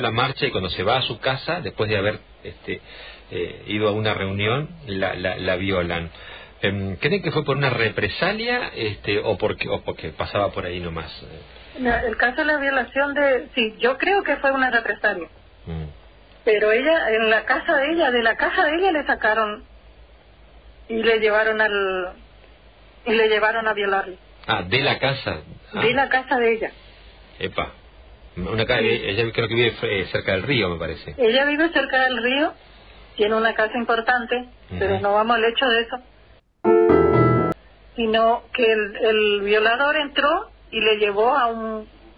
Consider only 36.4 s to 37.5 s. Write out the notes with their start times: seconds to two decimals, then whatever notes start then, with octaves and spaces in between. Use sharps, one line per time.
36.64 A3 F4 A4
36.89 E2 E4 G4
37.12 E1 E4
37.37 B2